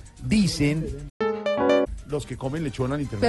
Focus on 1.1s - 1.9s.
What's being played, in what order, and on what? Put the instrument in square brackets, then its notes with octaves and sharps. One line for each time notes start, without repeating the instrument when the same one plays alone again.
[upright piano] G#3 [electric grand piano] A4
[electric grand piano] D5
[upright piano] C#4 F#4 B4
[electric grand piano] D5